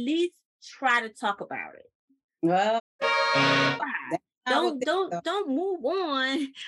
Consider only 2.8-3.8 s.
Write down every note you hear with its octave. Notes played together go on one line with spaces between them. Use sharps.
A#4 C#5 D#5
C#3 B3